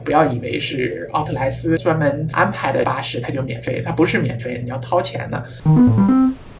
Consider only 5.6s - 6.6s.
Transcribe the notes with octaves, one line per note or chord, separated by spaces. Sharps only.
D#3
B3
A2
G3
C4